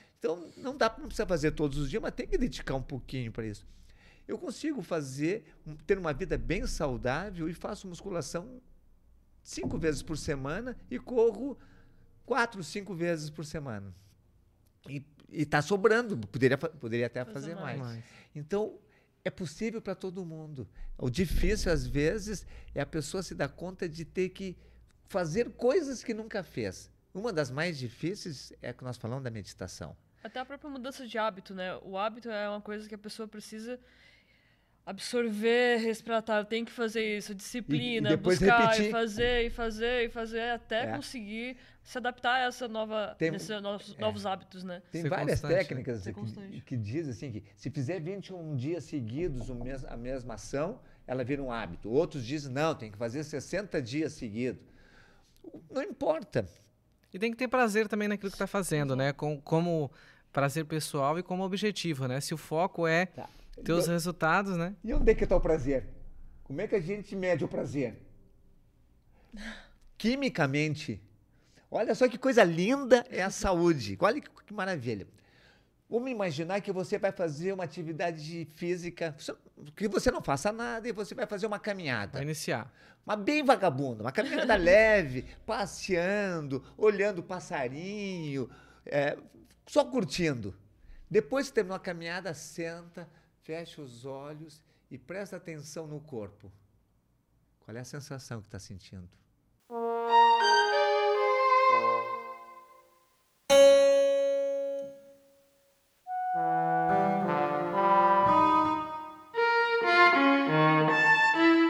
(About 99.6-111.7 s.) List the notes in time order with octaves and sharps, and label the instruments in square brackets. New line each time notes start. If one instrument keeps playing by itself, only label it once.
[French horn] A#3
[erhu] A#5
[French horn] G#4 [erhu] G6
[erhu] D5
C5
[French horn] A#2
[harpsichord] C#4
[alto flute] F#5
[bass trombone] E3
[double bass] G3
[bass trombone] D3 [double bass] F3
[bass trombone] G3 [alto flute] B5
[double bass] D#4
[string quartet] A#4
F4
C#4
D#3
A5
E4